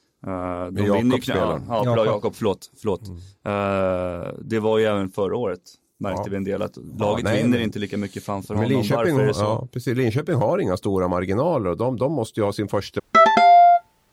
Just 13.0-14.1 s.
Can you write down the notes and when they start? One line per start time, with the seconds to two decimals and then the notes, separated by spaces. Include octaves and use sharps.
13.15 E5
13.26 A5
13.37 F5